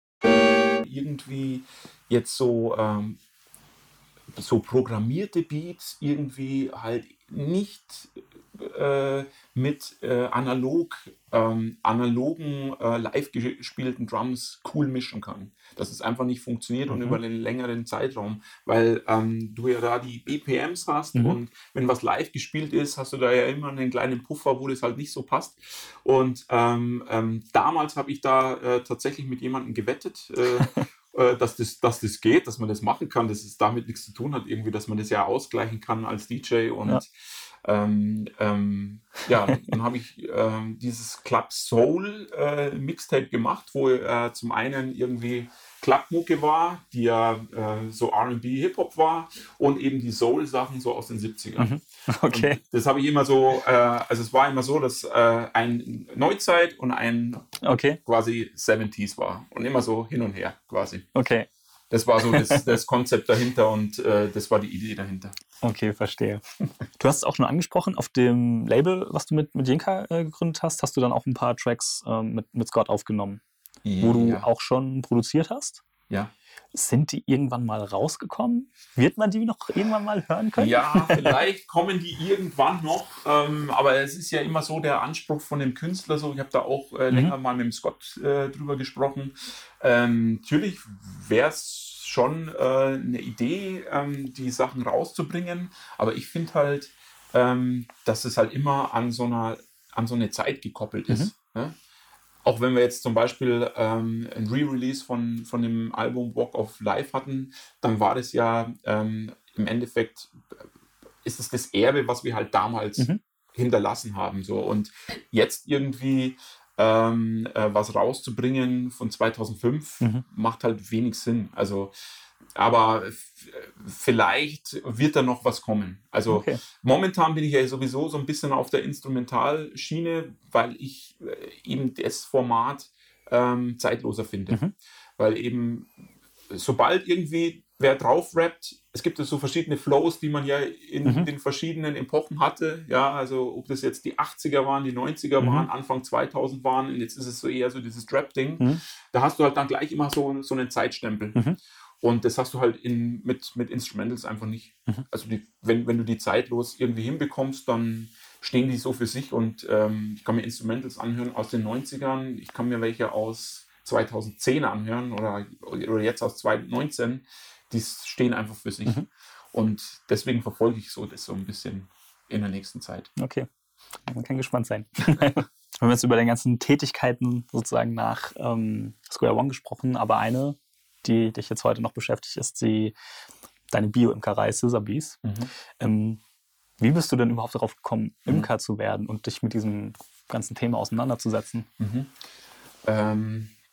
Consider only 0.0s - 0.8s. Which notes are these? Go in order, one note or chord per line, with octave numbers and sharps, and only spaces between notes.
A2 A#3 G4 C#5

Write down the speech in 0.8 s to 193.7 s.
irgendwie jetzt so, ähm, so programmierte Beats irgendwie halt nicht äh, mit äh, analog, ähm, analogen, äh, live gespielten Drums cool mischen kann. Dass es einfach nicht funktioniert und Mhm. über einen längeren Zeitraum, weil ähm, du ja da die BPMs hast Mhm. und wenn was live gespielt ist, hast du da ja immer einen kleinen Puffer, wo das halt nicht so passt. Und ähm, ähm, damals habe ich da äh, tatsächlich mit jemandem gewettet. Äh, äh, dass das, dass das geht, dass man das machen kann, dass es damit nichts zu tun hat, irgendwie, dass man das ja ausgleichen kann als DJ und Ja. Ähm, ähm, ja, dann habe ich ähm, dieses Club Soul äh, Mixtape gemacht, wo äh, zum einen irgendwie Clubmucke war, die ja äh, so R&B Hip-Hop war und eben die Soul-Sachen so aus den 70ern. Mhm. Okay. Und das habe ich immer so, äh, also es war immer so, dass äh, ein Neuzeit und ein Okay. quasi 70s war. Und immer so hin und her quasi. Okay. Das war so das, das Konzept dahinter und äh, das war die Idee dahinter. Okay, verstehe. Du hast es auch schon angesprochen, auf dem Label, was du mit, mit Jinka äh, gegründet hast, hast du dann auch ein paar Tracks ähm, mit, mit Scott aufgenommen, wo du ja. auch schon produziert hast. ja. Sind die irgendwann mal rausgekommen? Wird man die noch irgendwann mal hören können? Ja, vielleicht kommen die irgendwann noch, ähm, aber es ist ja immer so der Anspruch von dem Künstler. So, ich habe da auch äh, Mhm. länger mal mit dem Scott äh, drüber gesprochen. Ähm, natürlich wäre es schon äh, eine Idee, ähm, die Sachen rauszubringen, aber ich finde halt, ähm, dass es halt immer an so einer an so eine Zeit gekoppelt ist. Ne? Auch wenn wir jetzt zum Beispiel ähm, ein Re-Release von, von dem Album Walk of Life hatten, dann war das ja ähm, im Endeffekt, äh, ist es das Erbe, was wir halt damals Mhm. hinterlassen haben. So. Und jetzt irgendwie ähm, äh, was rauszubringen von 2005 Mhm. macht halt wenig Sinn. Also, aber vielleicht wird da noch was kommen. Also Okay. Momentan bin ich ja sowieso so ein bisschen auf der Instrumentalschiene, weil ich äh, eben das Format ähm, zeitloser finde. Mhm. Weil eben, sobald irgendwie wer drauf rappt, es gibt so verschiedene Flows, die man ja in Mhm. den verschiedenen Epochen hatte. Ja, also ob das jetzt die 80er waren, die 90er Mhm. waren, Anfang 2000 waren, und jetzt ist es so eher so dieses Trap-Ding. Mhm. Da hast du halt dann gleich immer so, so einen Zeitstempel. Mhm. Und das hast du halt in, mit, mit Instrumentals einfach nicht. Mhm. Also die, wenn, wenn du die zeitlos irgendwie hinbekommst, dann stehen die so für sich und ähm, ich kann mir Instrumentals anhören aus den 90ern, ich kann mir welche aus 2010 anhören oder, oder jetzt aus 2019, die stehen einfach für sich. Mhm. Und deswegen verfolge ich so das so ein bisschen in der nächsten Zeit. Okay. Man kann gespannt sein. wir haben jetzt über den ganzen Tätigkeiten sozusagen nach ähm, Square One gesprochen, aber eine, die dich jetzt heute noch beschäftigt, ist die deine Bio-Imkerei Scissorbees. Ähm, wie bist du denn überhaupt darauf gekommen, Imker zu werden und dich mit diesem ganzen Thema auseinanderzusetzen? Mhm. Ähm,